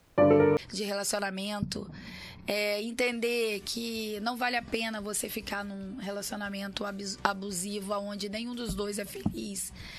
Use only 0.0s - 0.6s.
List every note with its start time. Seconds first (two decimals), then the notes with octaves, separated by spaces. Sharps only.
0.18 G2 D3 D5
0.31 A4
0.40 A#4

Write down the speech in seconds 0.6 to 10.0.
de relacionamento? É, entender que não vale a pena você ficar num relacionamento abusivo onde nenhum dos dois é feliz.